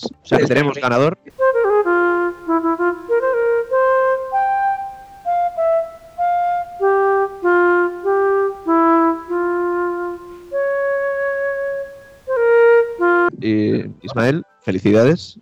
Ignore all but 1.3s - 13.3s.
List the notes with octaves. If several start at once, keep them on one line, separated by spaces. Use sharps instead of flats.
C5
A#4
G4
G#4
F4
E4
E4
F4
A#4
C5
A#4
C5
G5
F5
E5
F5
G4
F4
G4
E4
F4
C#5
C5
A#4
F4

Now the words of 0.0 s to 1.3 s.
O sea que tenemos ganador.